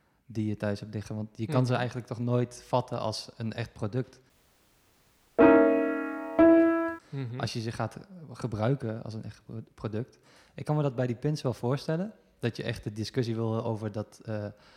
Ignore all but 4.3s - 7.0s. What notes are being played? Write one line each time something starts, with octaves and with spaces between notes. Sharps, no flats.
A#3 C#4 D#4 E5
E4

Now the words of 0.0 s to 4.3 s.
die je thuis hebt liggen. Want je kan ze Mhm. eigenlijk toch nooit vatten als een echt product.